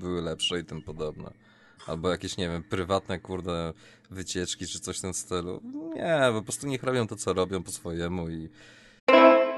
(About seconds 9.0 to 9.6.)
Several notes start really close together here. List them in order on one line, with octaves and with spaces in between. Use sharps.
C4 E4 A3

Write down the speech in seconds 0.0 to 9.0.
były lepsze i tym podobne. Albo jakieś, nie wiem, prywatne, kurde, wycieczki czy coś w tym stylu. Nie, po prostu niech robią to, co robią po swojemu i...